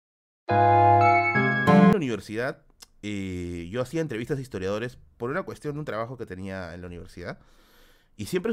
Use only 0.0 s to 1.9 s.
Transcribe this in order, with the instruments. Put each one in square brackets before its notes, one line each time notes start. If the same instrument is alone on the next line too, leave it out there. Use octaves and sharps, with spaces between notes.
[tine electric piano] G#2 B4 D#5 [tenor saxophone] F4 [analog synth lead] G#5
[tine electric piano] E6 [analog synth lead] C#7
[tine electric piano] C3 G#3 G4 [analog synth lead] G#6
[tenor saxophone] D3 [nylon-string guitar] F3 G3 [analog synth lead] C6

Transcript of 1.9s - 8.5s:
la universidad, eh, yo hacía entrevistas a historiadores por una cuestión de un trabajo que tenía en la universidad. Y siempre